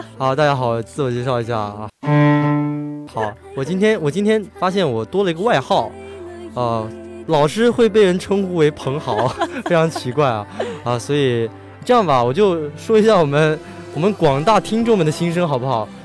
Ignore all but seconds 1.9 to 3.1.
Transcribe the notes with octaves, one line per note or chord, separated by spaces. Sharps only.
D3